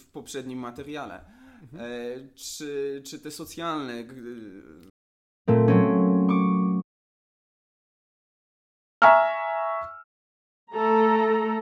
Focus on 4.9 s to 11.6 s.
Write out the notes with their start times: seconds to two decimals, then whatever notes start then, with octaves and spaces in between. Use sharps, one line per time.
5.48 A#2 A3 C4
5.68 F#3 C4 C#4
6.29 C#6 D6
9.02 E5 G#5 A#5 C#6 E6 F6
10.73 A3 A4 A#5